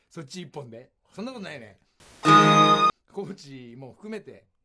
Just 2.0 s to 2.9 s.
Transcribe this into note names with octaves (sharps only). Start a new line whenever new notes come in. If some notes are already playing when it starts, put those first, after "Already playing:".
D#3 F3 G#3 D#6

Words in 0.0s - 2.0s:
そっち一本で。そんなことないね。